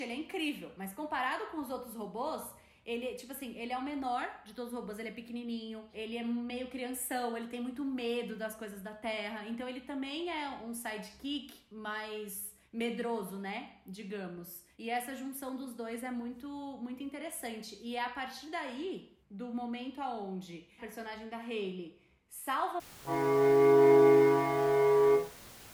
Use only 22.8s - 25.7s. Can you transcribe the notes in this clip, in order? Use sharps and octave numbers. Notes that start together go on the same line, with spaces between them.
C#3 E3